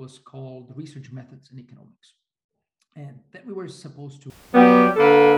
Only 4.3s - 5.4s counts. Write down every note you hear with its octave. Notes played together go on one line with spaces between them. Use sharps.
F#3 G3 B3 G4
D3 A#3 A4 B4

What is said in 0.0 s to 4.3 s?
was called Research Methods in Economics. And that we were supposed to